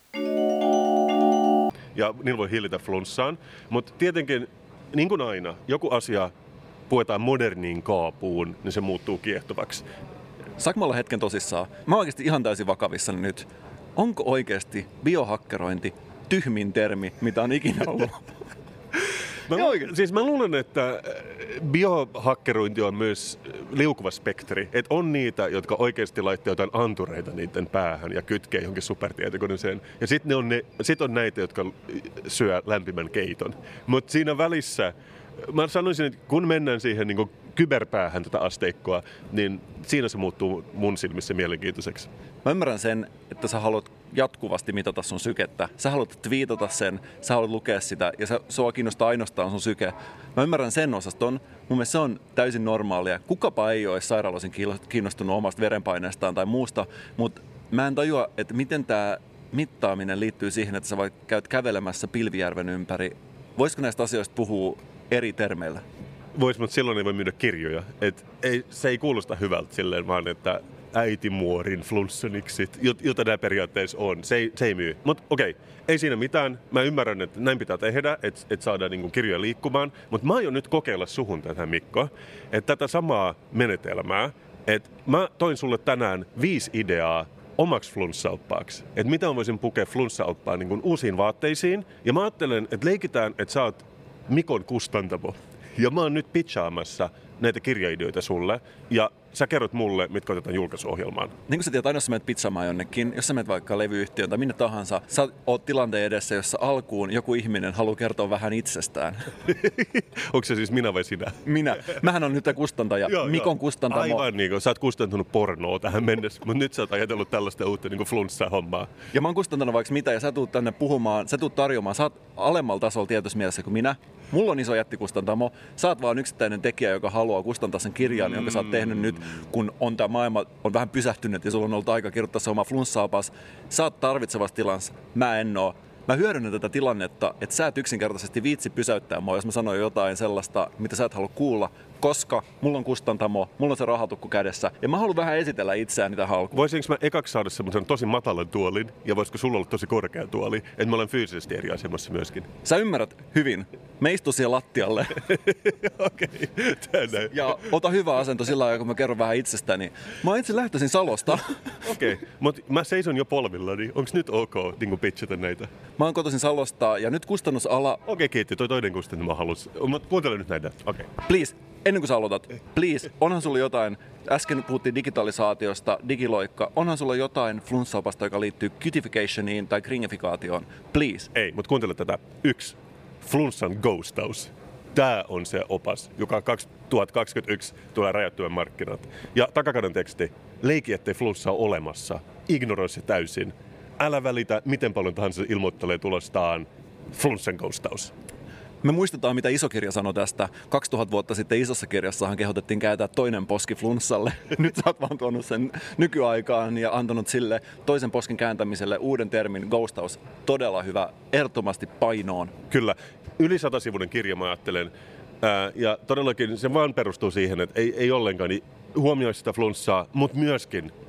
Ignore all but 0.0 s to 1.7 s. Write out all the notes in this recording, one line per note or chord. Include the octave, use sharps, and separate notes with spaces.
A3 D4 F#4 C#5
D#5
F#5
F5
A3 D4 F#4 G5
F#5
F5
F#5
A3 D4 F#4 F5
G5
F#5
F5